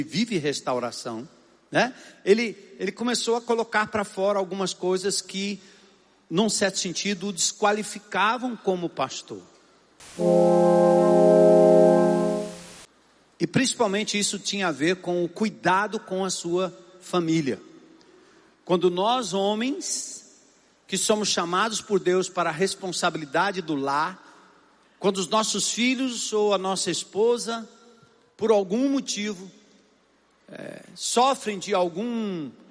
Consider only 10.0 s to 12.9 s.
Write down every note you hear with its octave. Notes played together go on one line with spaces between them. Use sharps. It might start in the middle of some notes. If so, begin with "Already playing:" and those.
F3 G#3 C4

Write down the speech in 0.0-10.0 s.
vive restauração, né? Ele, ele começou a colocar para fora algumas coisas que num certo sentido, o desqualificavam como pastor.